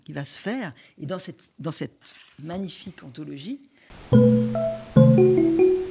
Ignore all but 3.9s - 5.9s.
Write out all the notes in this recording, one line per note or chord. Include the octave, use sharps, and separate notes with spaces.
B2 A3 B4
E5
C3 D#3 A3 C5
F#4
E4
F#4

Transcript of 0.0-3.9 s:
qui va se faire. Et dans cette, dans cette magnifique anthologie,